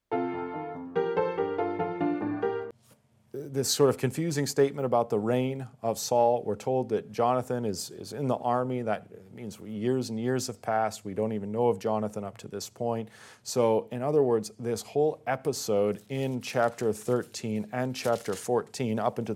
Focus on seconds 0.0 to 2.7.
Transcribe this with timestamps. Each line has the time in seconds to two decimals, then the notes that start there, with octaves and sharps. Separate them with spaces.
0.12 C3 F4 A4
0.33 F2
0.53 D#3
0.75 F2
0.96 F3 G4 A#4
1.16 F3 A4 C5
1.37 G2 G4 A#4
1.58 G2 F4 A4
1.79 F3 F4 A4
2.00 F3 D4 F4
2.21 A2 D4
2.42 A2 G4 A#4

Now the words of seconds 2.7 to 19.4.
this sort of confusing statement about the reign of Saul. We're told that Jonathan is, is in the army. That means years and years have passed. We don't even know of Jonathan up to this point. So, in other words, this whole episode in chapter 13 and chapter 14, up until